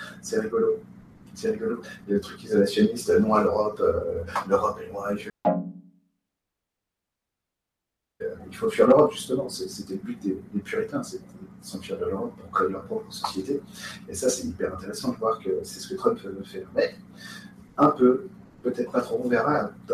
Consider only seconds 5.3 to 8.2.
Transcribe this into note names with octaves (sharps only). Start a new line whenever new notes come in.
F3 F#3 G#3 A#3 C#4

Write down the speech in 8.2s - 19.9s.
il faut fuir l'Europe, justement. C'était le but des, puritains, c'est de s'enfuir de l'Europe pour créer leur propre société. Et ça, c'est hyper intéressant de voir que c'est ce que Trump veut faire. Mais un peu, peut-être pas trop, on verra